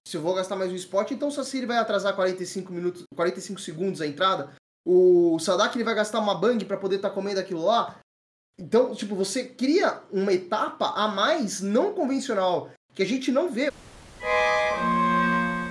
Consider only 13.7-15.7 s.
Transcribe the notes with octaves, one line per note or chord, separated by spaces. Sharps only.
B4 D#5 G#5 C6 D6
F3 A#3 C5 C#5